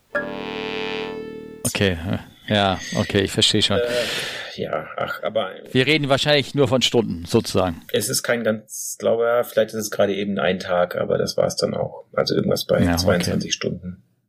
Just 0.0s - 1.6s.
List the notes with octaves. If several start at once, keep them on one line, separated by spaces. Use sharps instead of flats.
D#1 G2 A4 D5 F6 G#6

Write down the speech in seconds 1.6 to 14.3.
Okay, ja, okay, ich verstehe schon. Äh, ja, ach, aber. Wir reden wahrscheinlich nur von Stunden, sozusagen. Es ist kein ganz, glaube ja, vielleicht ist es gerade eben ein Tag, aber das war es dann auch. Also irgendwas bei ja, 22 okay. Stunden.